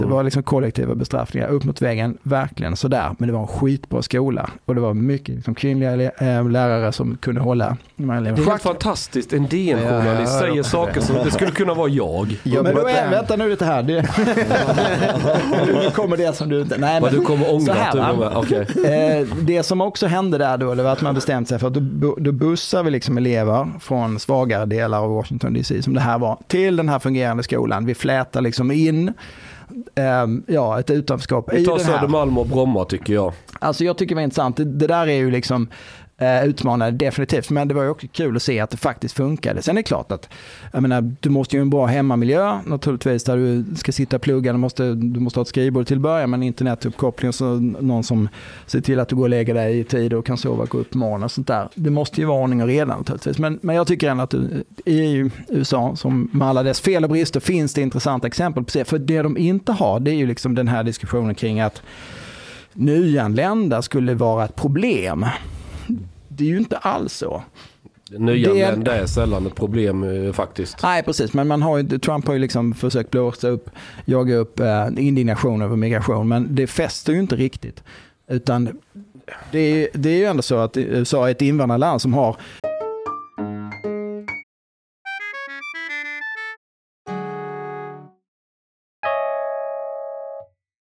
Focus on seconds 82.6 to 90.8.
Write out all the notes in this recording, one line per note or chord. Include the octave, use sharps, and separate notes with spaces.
D#5
A4
D6
G#2
C7
G#3
C#7
G5
G#4
C#5
C#4
D6
E4
D4
D4
A5
A4
D3 F#3 G#3 F#4 G#4
C#5 D#5 E5 G#5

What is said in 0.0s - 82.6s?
Mm. Det var liksom kollektiva bestraffningar upp mot väggen, verkligen sådär. Men det var en skitbra skola och det var mycket liksom kvinnliga eh, lärare som kunde hålla de här eleverna. Det är helt fantastiskt, en DN-journalist ja, säger saker som det skulle kunna vara jag. Ja, men är, vänta nu lite här. Det, nu kommer det som du inte... Nej, men, du kommer ångra att du var med. Okay. Eh, det som också hände där då, det var att man bestämt sig för att då, då bussar vi liksom elever från svagare delar av Washington DC, som det här var, till den här fungerande skolan. Vi flätar liksom in Um, ja, ett utanförskap. Vi tar Södermalm och Bromma tycker jag. Alltså jag tycker det var intressant. Det, det där är ju liksom eh, utmanade definitivt, men det var ju också kul att se att det faktiskt funkade. Sen är det klart att, jag menar, du måste ju ha en bra hemmamiljö naturligtvis, där du ska sitta och plugga, du måste, du måste ha ett skrivbord till att börja med, internetuppkoppling, så någon som ser till att du går och lägger dig i tid och kan sova och gå upp på morgonen och sånt där. Det måste ju vara ordning och reda naturligtvis, men, men jag tycker ändå att eh, i USA, som med alla dess fel och brister, finns det intressanta exempel på det. För det de inte har, det är ju liksom den här diskussionen kring att nyanlända skulle vara ett problem. Det är ju inte alls så. Nyanlända är sällan ett problem eh, faktiskt. Nej, precis. Men man har ju, Trump har ju liksom försökt blåsa upp, jaga upp eh, indignation över migration. Men det fäster ju inte riktigt. Utan det är, det är ju ändå så att USA är ett invandrarland som har